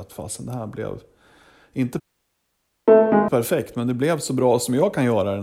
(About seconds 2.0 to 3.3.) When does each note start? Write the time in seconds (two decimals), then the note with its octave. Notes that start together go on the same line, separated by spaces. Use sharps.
2.88 A3
3.12 G#3